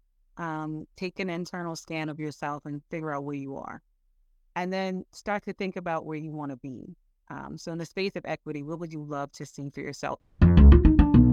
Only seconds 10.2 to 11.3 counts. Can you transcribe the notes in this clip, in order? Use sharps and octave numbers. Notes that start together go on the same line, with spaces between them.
F2
C#2
F4
D#4
D4
B1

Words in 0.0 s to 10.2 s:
Um, take an internal scan of yourself and figure out where you are. And then start to think about where you want to be. Um, so, in the space of equity, what would you love to see for yourself